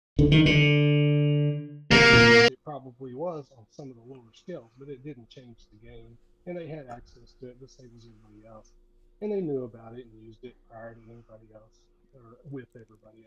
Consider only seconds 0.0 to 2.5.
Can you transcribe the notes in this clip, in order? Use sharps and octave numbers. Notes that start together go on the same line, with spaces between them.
D3
D#3
D3
C3 A#3
A#2